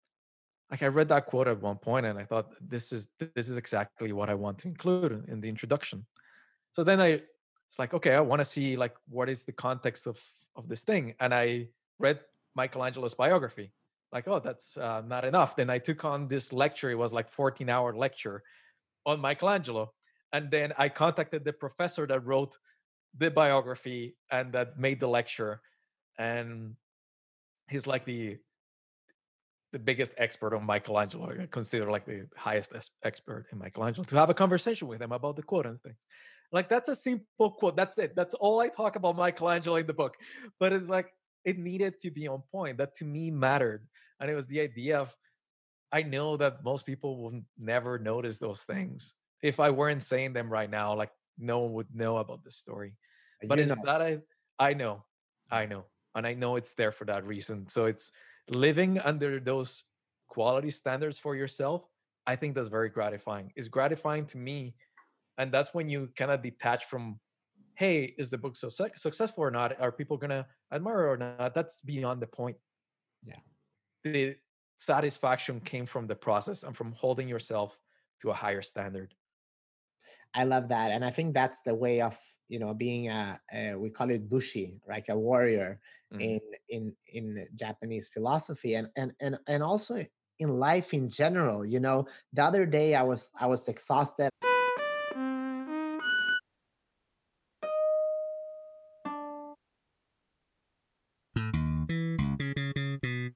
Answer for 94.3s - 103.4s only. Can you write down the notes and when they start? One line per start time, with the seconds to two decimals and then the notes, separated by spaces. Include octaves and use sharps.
94.44 B4
94.79 D5
95.15 C4
95.69 D#4
96.02 F#6
97.63 D#5
99.05 D4
101.36 A2
101.53 D#2
101.89 E3
102.18 C#2
102.40 C#3
102.56 C#3
102.76 C#3
103.03 B2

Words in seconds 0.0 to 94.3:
like I read that quote at one point and I thought this is this is exactly what I want to include in the introduction. So then I it's like, okay, I want to see like what is the context of of this thing. And I read Michelangelo's biography. Like, oh, that's uh, not enough. Then I took on this lecture. It was like 14 hour lecture on Michelangelo. And then I contacted the professor that wrote the biography and that made the lecture and he's like the the biggest expert on Michelangelo, I consider like the highest expert in Michelangelo, to have a conversation with him about the quote and things. Like that's a simple quote. That's it. That's all I talk about Michelangelo in the book. But it's like it needed to be on point. That to me mattered. And it was the idea of I know that most people will never notice those things. If I weren't saying them right now, like no one would know about this story. But you it's know. that I I know, I know, and I know it's there for that reason. So it's living under those quality standards for yourself. I think that's very gratifying. It's gratifying to me, and that's when you kind of detach from, hey, is the book so su- successful or not? Are people gonna admire or not? That's beyond the point. Yeah, the satisfaction came from the process and from holding yourself to a higher standard. I love that, and I think that's the way of you know being a, a we call it bushi, like a warrior mm-hmm. in in in Japanese philosophy, and and and and also in life in general. You know, the other day I was I was exhausted.